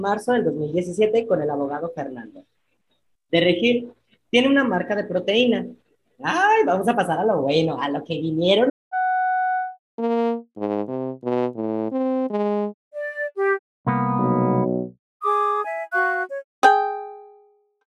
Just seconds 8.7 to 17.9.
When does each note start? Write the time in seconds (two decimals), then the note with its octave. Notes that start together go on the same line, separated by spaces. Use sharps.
8.93 F#5
9.98 A#3
10.57 G#2
10.88 C3
11.24 B2
11.55 A2
11.91 C4
12.30 G#3
12.93 D5
13.35 G4
13.87 C2 A#3 B3
14.19 B1
15.22 G#4 D6 D#6
15.63 E5 G#5
15.92 F#4 F5 C#6 F#6
16.27 C#5
16.63 G#4 G5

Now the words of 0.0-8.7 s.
marzo del 2017 con el abogado Fernando. De Regil tiene una marca de proteína. Ay, vamos a pasar a lo bueno, a lo que vinieron